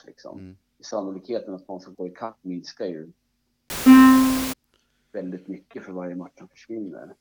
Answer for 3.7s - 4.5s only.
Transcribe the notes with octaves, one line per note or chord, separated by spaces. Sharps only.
C4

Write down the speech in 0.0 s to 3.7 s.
Liksom. Mm. Sannolikheten att någon ska gå ikapp minskar ju